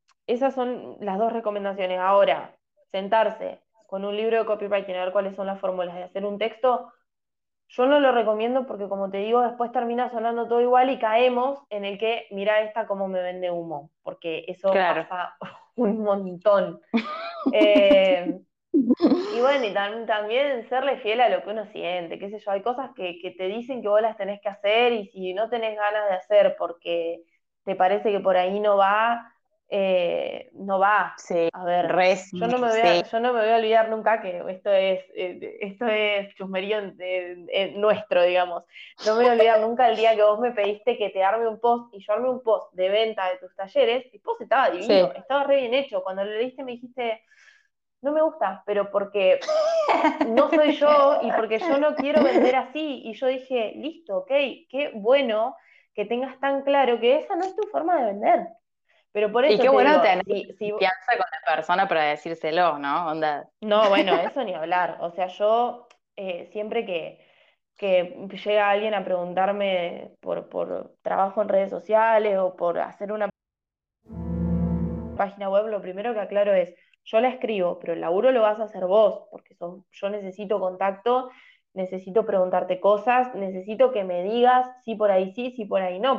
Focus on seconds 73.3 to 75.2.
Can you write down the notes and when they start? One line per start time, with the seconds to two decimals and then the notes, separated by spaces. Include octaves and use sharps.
74.06 D#2 A#2 E3 F3 A3 A#3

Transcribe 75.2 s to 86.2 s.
página web, lo primero que aclaro es, yo la escribo, pero el laburo lo vas a hacer vos, porque yo necesito contacto, necesito preguntarte cosas, necesito que me digas si por ahí sí, si por ahí no,